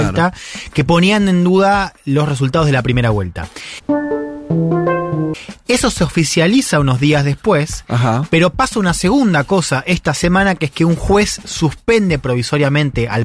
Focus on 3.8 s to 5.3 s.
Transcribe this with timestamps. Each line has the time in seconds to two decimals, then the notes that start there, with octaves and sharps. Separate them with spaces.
3.89 D4
4.11 A4
4.50 E3
4.71 F4
4.87 C5
5.12 D#3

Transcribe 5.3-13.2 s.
Eso se oficializa unos días después, pero pasa una segunda cosa esta semana, que es que un juez suspende provisoriamente al